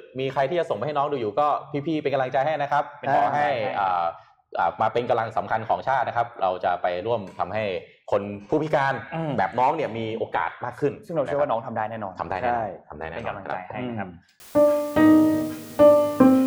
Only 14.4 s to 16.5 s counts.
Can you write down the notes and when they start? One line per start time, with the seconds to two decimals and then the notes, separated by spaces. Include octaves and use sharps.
14.55 D4
14.96 D#4
15.79 D4
16.20 C4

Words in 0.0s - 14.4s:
มีใครที่จะส่งไปให้น้องดูอยู่ก็พี่ๆเป็นกำลังใจให้นะครับเป็นขอกำลังใจให้ให้อ่าอ่ามาเป็นกำลังสำคัญของชาตินะครับ เราจะไปร่วมทำให้คนผู้พิการอืมแบบน้องเนี่ยมีโอกาสมากขึ้น ซึ่งเราเชื่อว่าน้องทำได้แน่นอนทำได้แน่นใช่อนทำได้แน่เป็นนอนกำลังคใจรับให้นะครับ